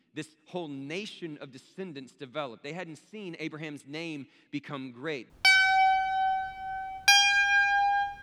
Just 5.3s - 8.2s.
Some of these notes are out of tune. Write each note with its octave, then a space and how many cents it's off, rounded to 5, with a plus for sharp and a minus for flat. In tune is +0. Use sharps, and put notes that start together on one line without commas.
G5 -45
G5 +45